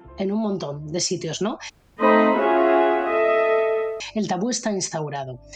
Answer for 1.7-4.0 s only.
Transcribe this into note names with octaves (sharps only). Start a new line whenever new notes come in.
A3 C4 D#4 C5 D#5 B5
C#4 F4 F#4 G#4 E5
A4 D#5 E5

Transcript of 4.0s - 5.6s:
El tabú está instaurado.